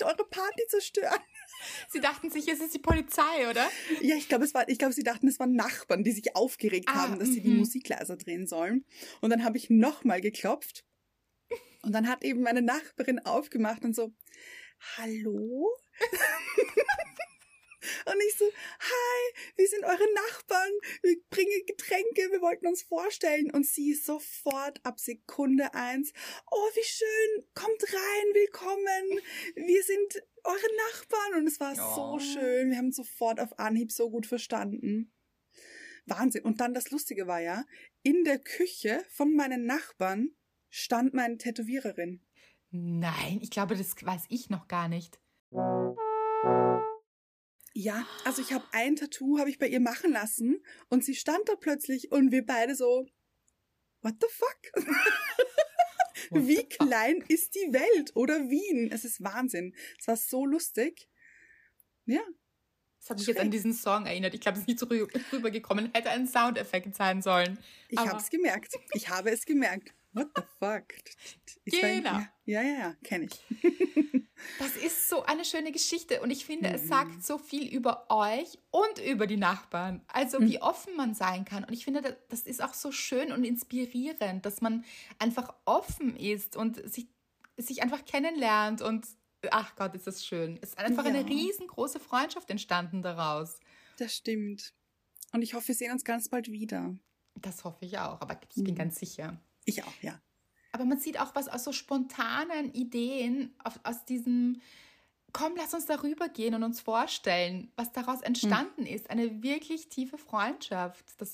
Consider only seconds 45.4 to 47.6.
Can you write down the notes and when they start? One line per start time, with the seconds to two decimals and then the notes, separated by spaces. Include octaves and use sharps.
45.54 B2 F#3
45.99 A4
46.43 B2 F#3